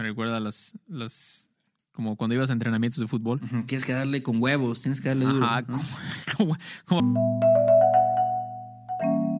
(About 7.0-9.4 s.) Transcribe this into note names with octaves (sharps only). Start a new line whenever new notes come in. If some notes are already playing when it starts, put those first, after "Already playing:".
Already playing: A#2 G3 B3
E5
E5
D5
E5
F#5
F#5
F#5
F#5
E3 G3 A#3 C#4 E5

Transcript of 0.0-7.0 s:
recuerda a las, las, como cuando ibas a entrenamientos de fútbol. ujú. Tienes que darle con huevos, tienes que darle duro. Como,